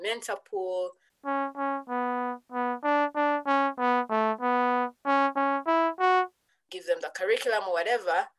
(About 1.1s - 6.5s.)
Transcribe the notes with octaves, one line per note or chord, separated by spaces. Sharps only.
C#4
C#4
B3
B3
D4
D4
C#4
B3
A3
B3
C#4
C#4
E4
F#4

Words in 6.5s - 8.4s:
give them the curriculum or whatever.